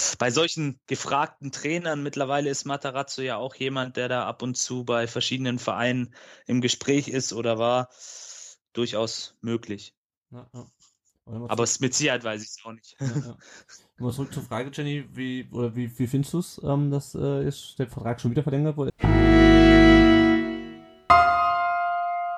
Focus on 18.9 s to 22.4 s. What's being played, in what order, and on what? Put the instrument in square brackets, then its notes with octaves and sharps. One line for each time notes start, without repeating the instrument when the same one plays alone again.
[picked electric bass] G#1 [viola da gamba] A#3 E4 F#4
[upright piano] F5 C6 D#6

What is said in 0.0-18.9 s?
bei solchen gefragten Trainern, mittlerweile ist Matarazzo ja auch jemand, der da ab und zu bei verschiedenen Vereinen im Gespräch ist oder war, durchaus möglich. Ja, ja. Aber es mit Sicherheit weiß ich es auch nicht. Ja, ja. Mal zurück zur Frage, Jenny, wie, oder wie, wie findest du es, ähm, dass äh, ist der Vertrag schon wieder verlängert wurde?